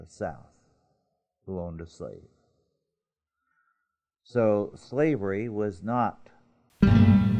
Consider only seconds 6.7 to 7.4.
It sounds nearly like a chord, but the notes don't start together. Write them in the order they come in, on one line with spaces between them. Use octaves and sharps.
G3 G2 A#2 A3